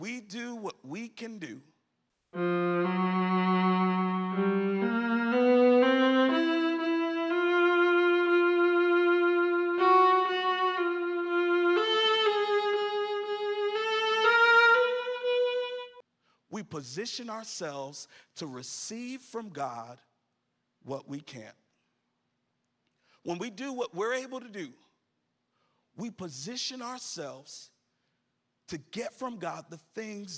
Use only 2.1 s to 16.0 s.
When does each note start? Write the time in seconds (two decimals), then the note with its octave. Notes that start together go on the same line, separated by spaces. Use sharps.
2.35 F3
2.85 F#3
4.33 G3
4.82 A#3
5.32 B3
5.82 C4
6.32 E4
6.81 E4
7.30 F4
8.29 F4
9.79 F#4
10.28 F#4
10.77 F4
11.27 F4
11.77 A4
12.26 G#4
12.76 G#4
13.26 G#4
13.75 A4
14.25 A#4
14.74 B4
15.24 B4